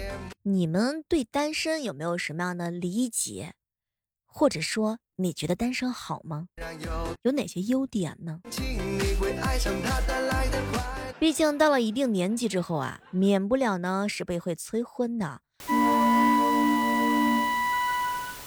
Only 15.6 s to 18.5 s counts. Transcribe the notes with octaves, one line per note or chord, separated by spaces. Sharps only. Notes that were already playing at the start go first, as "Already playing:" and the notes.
A#3 D4 B5
F#6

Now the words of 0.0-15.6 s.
你们对单身有没有什么样的理解？或者说，你觉得单身好吗？有哪些优点呢？毕竟到了一定年纪之后啊，免不了呢是被会催婚的。